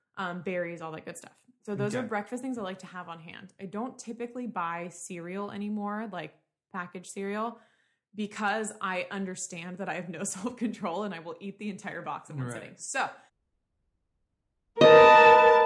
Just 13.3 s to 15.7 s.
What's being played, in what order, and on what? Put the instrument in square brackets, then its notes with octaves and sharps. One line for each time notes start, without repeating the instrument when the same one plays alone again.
[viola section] A#4 B4 A5 [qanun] D#5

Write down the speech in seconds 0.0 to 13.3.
um, berries, all that good stuff. So those Okay. are breakfast things I like to have on hand. I don't typically buy cereal anymore, like packaged cereal, because I understand that I have no self control and I will eat the entire box in one Right. sitting. So